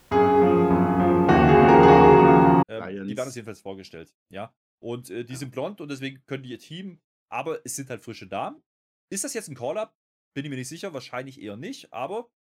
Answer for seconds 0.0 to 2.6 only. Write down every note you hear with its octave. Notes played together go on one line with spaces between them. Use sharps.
F#2 G#4
F3
F#2
F3
D#2 F#4
G#4
C#3 F3
A#4
G#4
D#2 F#4
C#3 F3